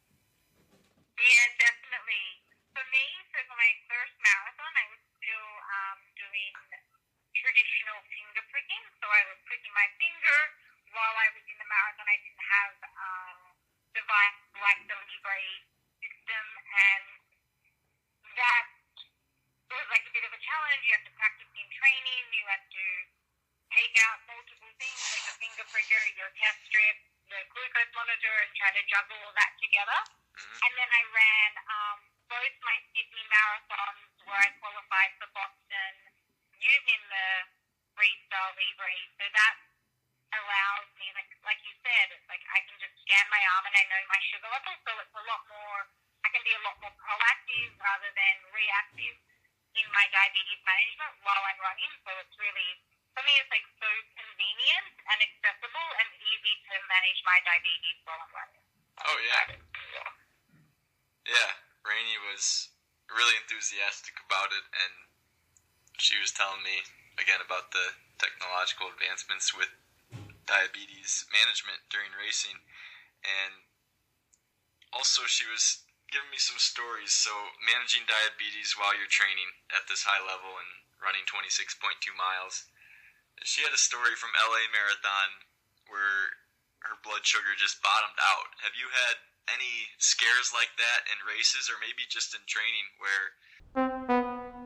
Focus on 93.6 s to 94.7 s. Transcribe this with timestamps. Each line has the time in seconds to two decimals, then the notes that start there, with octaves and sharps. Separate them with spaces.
93.76 C4
94.09 B3